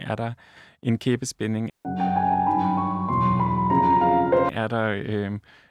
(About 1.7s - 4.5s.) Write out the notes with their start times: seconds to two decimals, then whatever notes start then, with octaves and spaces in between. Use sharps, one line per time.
1.85 F#2 C#3 F#3 F#5
2.00 G5
2.16 G#5
2.31 A5
2.46 G2 D#3 F#3 B5
2.77 C#6
3.08 E2 B2 F#3 C6
3.40 B5
3.70 F2 C#3 F3 A#5
4.01 F5
4.32 C5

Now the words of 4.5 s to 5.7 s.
Er der øh,